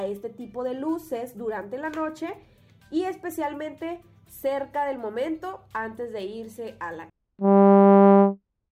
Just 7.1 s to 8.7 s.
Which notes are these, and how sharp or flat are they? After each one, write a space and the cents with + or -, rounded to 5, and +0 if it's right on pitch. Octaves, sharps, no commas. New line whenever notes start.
G3 +15